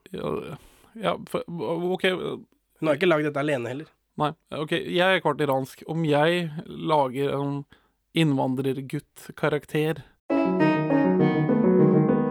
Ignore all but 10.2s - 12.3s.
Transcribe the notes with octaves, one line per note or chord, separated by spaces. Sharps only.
C#4 E4
F#3
D#3 D#4
D#3
C#4 D#4
F#3
D#3 B3
D#3
A3 B3
F#3
D#3 G#3
D#3
B3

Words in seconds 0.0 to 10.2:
Ja, ja, for, OK. Hun har ikke lagd dette alene heller. Nei. ok, Jeg er kvartiransk. Om jeg lager en innvandrergutt-karakter